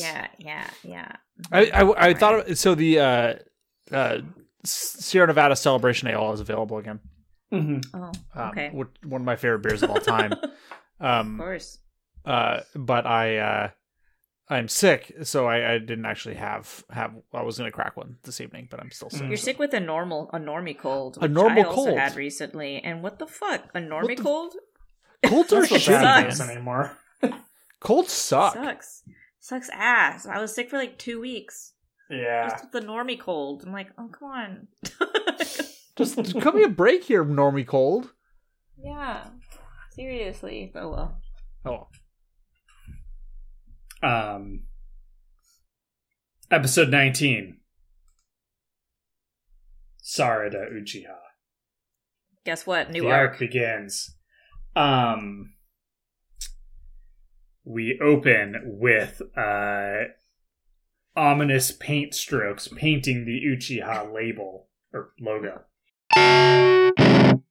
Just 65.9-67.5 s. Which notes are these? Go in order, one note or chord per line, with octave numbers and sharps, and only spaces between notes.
F#4 A5
C3 E3 F#3 G#3